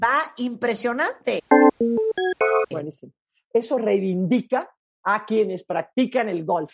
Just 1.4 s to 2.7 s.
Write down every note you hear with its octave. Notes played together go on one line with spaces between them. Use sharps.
C4 D4 A4 G5 A5 C6
A#3
A4
F#4 G#6
A4 C5 E5 F#5 C#6 D#6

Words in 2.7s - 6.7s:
Buenísimo. Eso reivindica a quienes practican el golf.